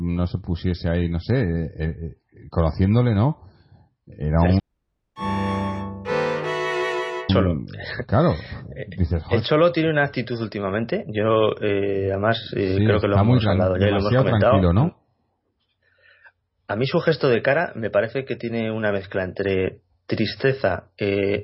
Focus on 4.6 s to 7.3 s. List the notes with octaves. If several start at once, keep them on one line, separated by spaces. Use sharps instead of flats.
D2 G2 E3 A5 C#6
D#3 A#3 G4 A4 B4 C5
F#4 A4 B4 E5 B5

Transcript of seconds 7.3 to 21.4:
cholo. Claro. el cholo tiene una actitud últimamente. Yo, eh, además, creo que lo hemos hablado ya lo hemos comentado. ¿no? A mí su gesto de cara me parece que tiene una mezcla entre tristeza, eh,